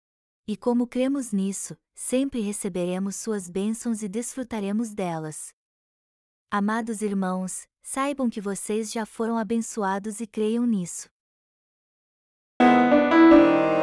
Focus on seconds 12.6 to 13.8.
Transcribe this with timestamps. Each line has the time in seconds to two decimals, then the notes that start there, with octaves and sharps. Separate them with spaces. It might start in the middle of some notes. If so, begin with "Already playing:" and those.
Already playing: D#3 G#3 B3 C4 E4
12.91 D4
13.11 E4
13.31 D#3 G3 C4 D4 D#4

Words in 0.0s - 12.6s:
E como cremos nisso, sempre receberemos suas bênçãos e desfrutaremos delas. Amados irmãos, saibam que vocês já foram abençoados e creiam nisso.